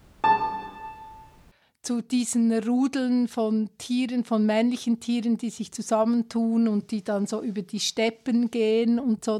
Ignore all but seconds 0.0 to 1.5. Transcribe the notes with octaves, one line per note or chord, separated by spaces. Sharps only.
A5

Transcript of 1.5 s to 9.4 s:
zu diesen Rudeln von Tieren, von männlichen Tieren, die sich zusammentun und die dann so über die Steppen gehen und so.